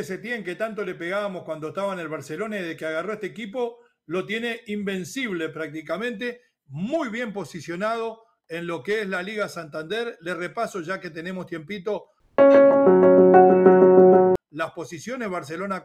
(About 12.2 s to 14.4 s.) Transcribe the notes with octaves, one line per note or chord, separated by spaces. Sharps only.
C#4
C#4
C#4
F#3
C#4
F#3
F#4
F#3
F#3
F#3
F#3
F#3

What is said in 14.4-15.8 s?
las posiciones, Barcelona